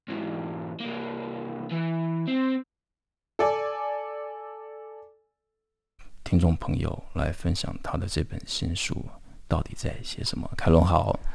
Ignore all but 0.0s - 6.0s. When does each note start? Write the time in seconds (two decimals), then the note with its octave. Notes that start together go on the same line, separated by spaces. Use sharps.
0.08 G#2 E3
0.80 C2 A#3
1.71 E3
2.27 C4
3.39 A4 D5 G#5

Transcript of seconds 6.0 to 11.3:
听众朋友来分享他的这本新书到底在写什么。凯伦好，